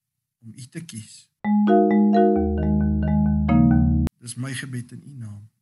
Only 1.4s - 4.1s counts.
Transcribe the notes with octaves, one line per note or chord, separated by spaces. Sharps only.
G#3
D#4 F#4 A#4 F5
G#3
D#4 F#4 A#4 F5
D#2
D#3
G#3
D#2
D#3 G#3
D#2
C#3 F3 A#3 D#4
D#2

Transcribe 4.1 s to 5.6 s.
Dis my gebed in U naam.